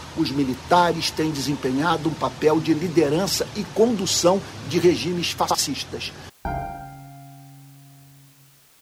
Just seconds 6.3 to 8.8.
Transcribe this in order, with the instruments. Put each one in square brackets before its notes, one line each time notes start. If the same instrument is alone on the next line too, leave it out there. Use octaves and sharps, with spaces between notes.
[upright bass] C#3 [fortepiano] F5 G5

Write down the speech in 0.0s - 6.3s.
Os militares têm desempenhado um papel de liderança e condução de regimes fascistas,